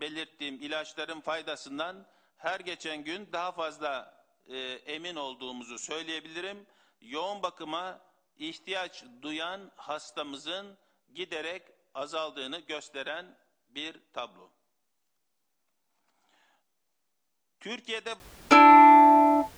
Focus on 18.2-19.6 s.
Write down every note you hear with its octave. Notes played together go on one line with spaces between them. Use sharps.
D4 E4